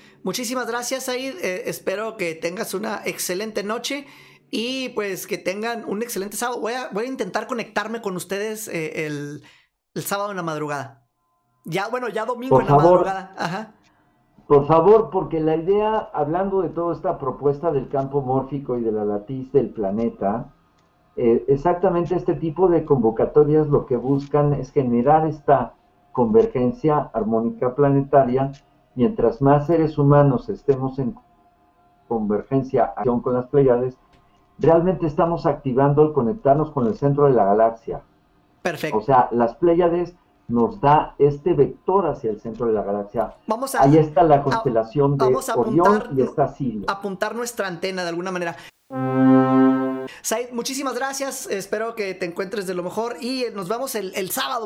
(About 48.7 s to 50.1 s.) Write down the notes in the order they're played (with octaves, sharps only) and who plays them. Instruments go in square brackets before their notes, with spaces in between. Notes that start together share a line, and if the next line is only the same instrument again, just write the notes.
[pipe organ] C3 [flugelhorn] C4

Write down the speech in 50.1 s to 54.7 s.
Said, muchísimas gracias. Espero que te encuentres de lo mejor y nos vemos el, el sábado.